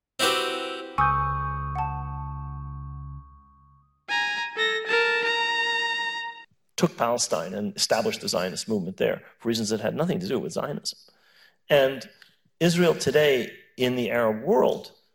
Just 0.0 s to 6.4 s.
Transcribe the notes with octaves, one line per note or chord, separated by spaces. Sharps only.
C4 E4 F#4 G4 B4
C#2 G#5 C#6 D#6 E6 G6
F#5 A5
G#5 A#5
A4 A#6
A#4 A5
A#5